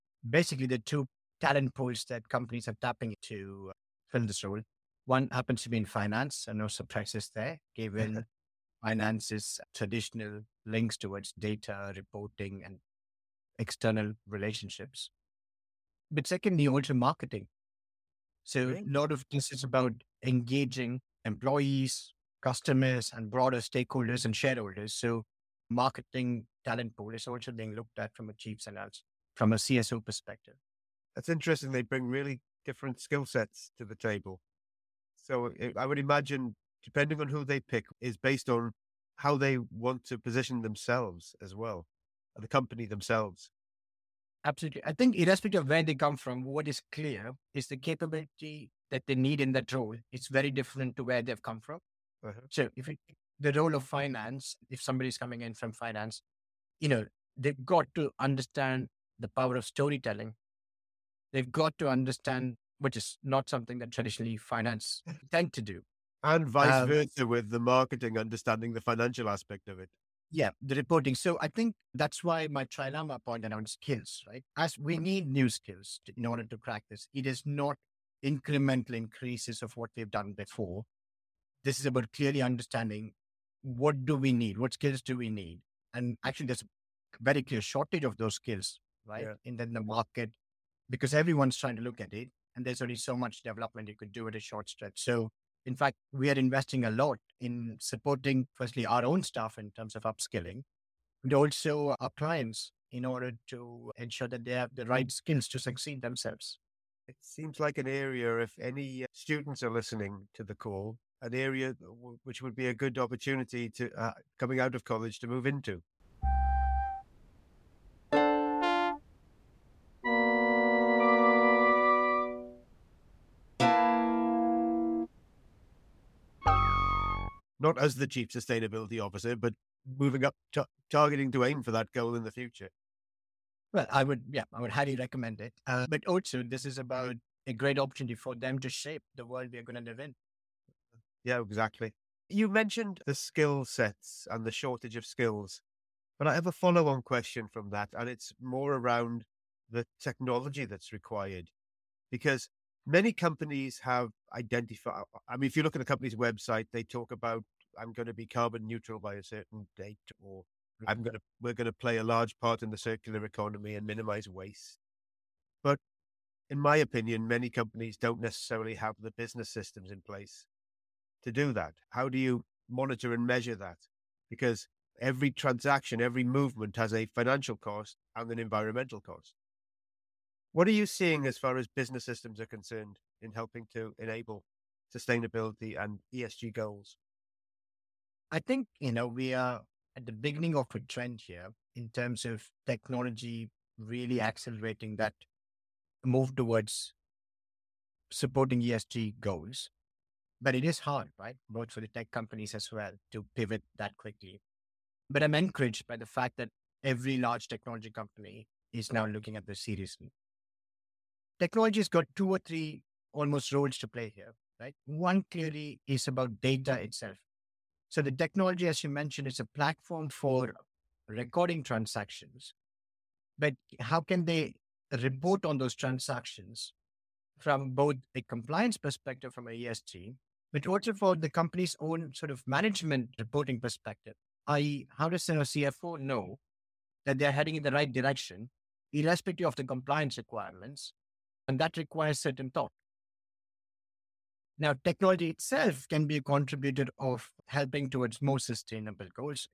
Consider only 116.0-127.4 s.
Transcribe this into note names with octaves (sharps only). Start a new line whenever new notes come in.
C2 G5
D4 A4 C5 F#5 A5
F4
A#3 B3 F#4 D5 B5
D6
A#3 E4 B4 F5 A5
F#1 F#2 G5 C#6 D#6 E6